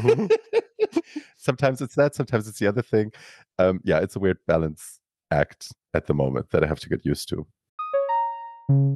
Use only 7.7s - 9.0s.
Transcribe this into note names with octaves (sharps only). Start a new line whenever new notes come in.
D#6
C#5
A#5
C#3